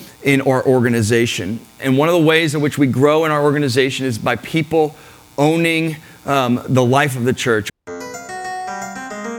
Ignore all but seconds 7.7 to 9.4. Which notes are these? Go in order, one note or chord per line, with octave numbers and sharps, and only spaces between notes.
F2
B4
F5
F#4
F#4
G3
F5
C4
G#3
A#3